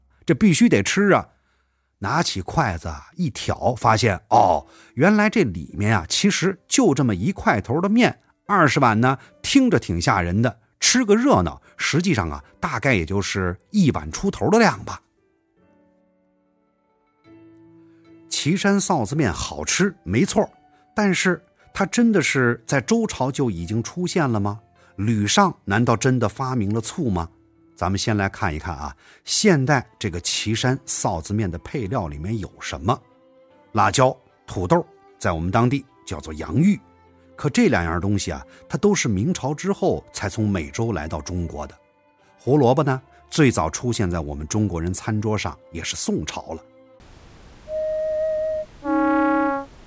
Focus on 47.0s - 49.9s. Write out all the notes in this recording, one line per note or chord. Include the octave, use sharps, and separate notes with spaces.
D#5
C#4 D#4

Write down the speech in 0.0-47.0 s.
这必须得吃啊！拿起筷子一挑，发现哦，原来这里面啊，其实就这么一块头的面。二十碗呢，听着挺吓人的。吃个热闹，实际上啊，大概也就是一碗出头的量吧。岐山臊子面好吃，没错，但是它真的是在周朝就已经出现了吗？吕尚难道真的发明了醋吗？咱们先来看一看啊，现代这个岐山臊子面的配料里面有什么？辣椒、土豆，在我们当地叫做洋芋。可这两样东西啊，它都是明朝之后才从美洲来到中国的。胡萝卜呢，最早出现在我们中国人餐桌上也是宋朝了。